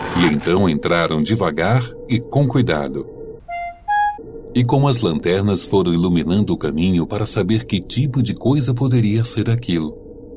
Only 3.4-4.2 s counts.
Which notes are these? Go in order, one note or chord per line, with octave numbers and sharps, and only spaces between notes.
F5
G#5